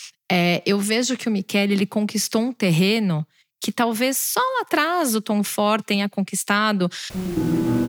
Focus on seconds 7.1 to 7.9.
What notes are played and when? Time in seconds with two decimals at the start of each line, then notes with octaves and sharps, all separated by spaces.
7.14 F#3
7.25 F3
7.36 B2 E3
7.52 G3
7.67 B2